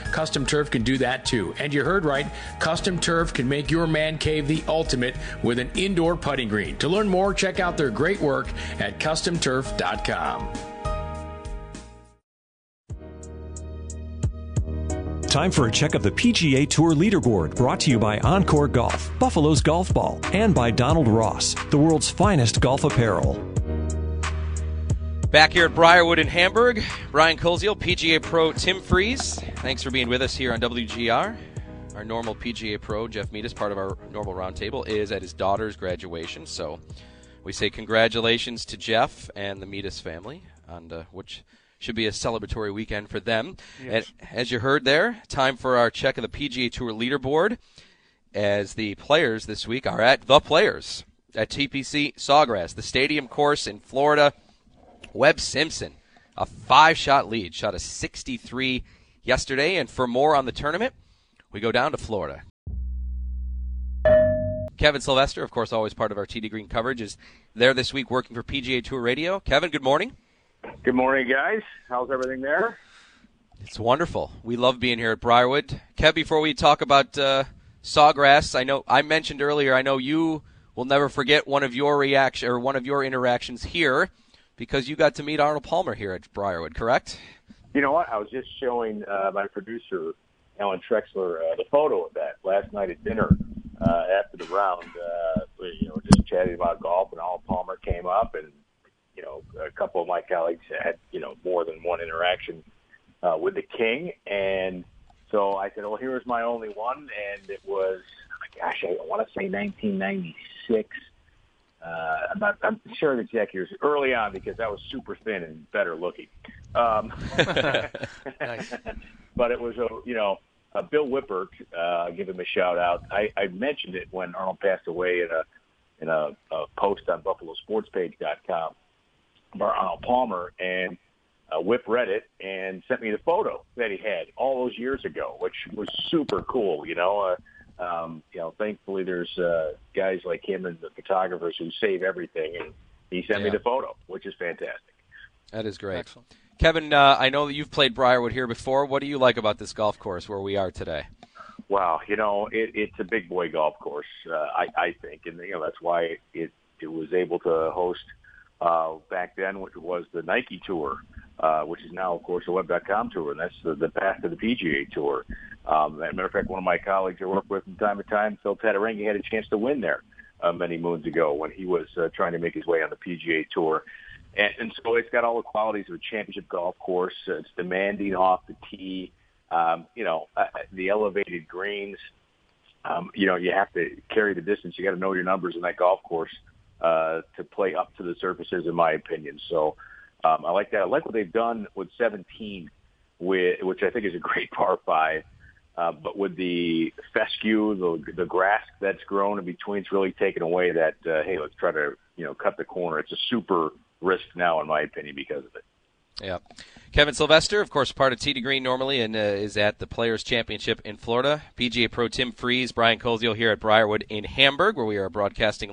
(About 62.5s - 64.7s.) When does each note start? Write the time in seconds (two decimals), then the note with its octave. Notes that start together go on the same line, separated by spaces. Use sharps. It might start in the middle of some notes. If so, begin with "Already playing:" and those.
62.67 B1
64.05 G1 F#2 B3 D#5